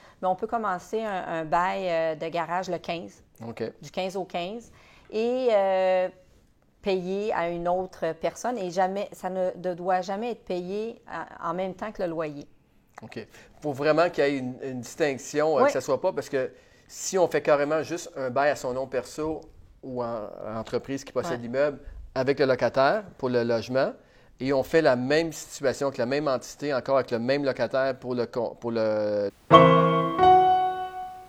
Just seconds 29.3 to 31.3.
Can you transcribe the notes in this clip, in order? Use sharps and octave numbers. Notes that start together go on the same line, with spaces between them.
E3 A#4 C5 E5 C#6 G7
F#4 F#5